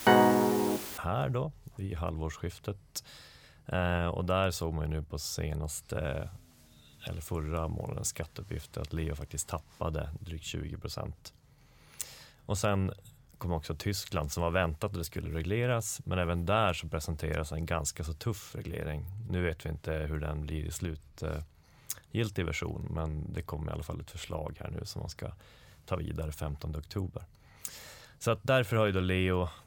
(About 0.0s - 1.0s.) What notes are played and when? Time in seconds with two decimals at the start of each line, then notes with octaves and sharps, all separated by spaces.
0.07 G#2 B2 D#4 F#5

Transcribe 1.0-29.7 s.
här då vid halvårsskiftet. Eh, och där såg man ju nu på senaste eller förra månadens skatteuppgifter att Leo faktiskt tappade drygt 20 procent. Och sen kom också Tyskland som var väntat att det skulle regleras men även där så presenteras en ganska så tuff reglering. Nu vet vi inte hur den blir i slut eh, eh, giltig version, men det kommer i alla fall ett förslag här nu som man ska ta vidare 15 oktober. Så att därför har ju då Leo